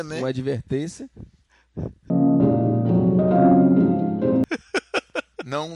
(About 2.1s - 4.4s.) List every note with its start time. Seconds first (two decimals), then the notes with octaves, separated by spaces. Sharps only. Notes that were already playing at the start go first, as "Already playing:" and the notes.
Already playing: C#3 F3 A#3 D#5
2.40 A#2 G#3 D#4
2.85 F2 C3 F#3
3.19 D#5
3.31 C#3 F#3 C4 F4 F5
3.76 G#2 F3 G#3 D#4
4.22 A#2 G#3 C4 D#4 C5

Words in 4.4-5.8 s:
Não,